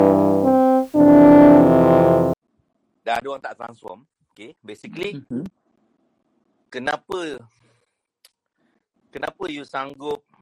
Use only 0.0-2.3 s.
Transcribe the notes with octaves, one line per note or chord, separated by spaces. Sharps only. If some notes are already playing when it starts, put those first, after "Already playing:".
Already playing: G2 E3
C4
F2 C3 E3 D4